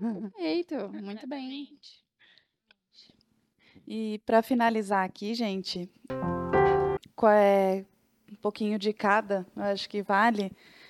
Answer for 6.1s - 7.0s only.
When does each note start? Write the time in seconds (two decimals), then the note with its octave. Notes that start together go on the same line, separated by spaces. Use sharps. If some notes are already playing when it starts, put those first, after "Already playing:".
Already playing: C3 C4
6.22 F2
6.53 D2 G4